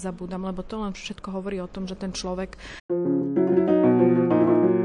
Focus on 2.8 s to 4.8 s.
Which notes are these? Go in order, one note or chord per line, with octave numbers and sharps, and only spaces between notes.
F3
C#3
C#3
F#3 E4
F4
F#3 E4
F#3 D#4
B2
F3
F3
A#2 D#4
E4
A#2 D#4
F#3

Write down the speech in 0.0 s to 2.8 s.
zabúdam, lebo to len všetko hovorí o tom, že ten človek,